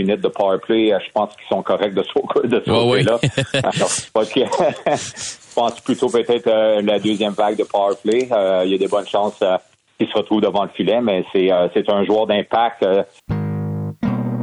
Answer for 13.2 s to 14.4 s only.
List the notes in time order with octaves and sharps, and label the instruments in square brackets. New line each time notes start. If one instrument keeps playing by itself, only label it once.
[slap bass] G#2 D#3 G#3
B2 G3 A#3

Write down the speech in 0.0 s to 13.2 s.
unité de power play, euh, je pense qu'ils sont corrects de ce, de ce oui. côté-là. Alors, je pense plutôt peut-être euh, la deuxième vague de power play. Euh, il y a des bonnes chances euh, qu'il se retrouve devant le filet, mais c'est euh, c'est un joueur d'impact euh,